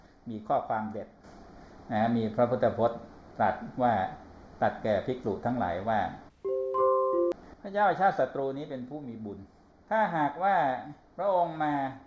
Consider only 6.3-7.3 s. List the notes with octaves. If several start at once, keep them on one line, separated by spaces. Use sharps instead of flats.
G4 C5
C6
G4 C5 D6
F4 C5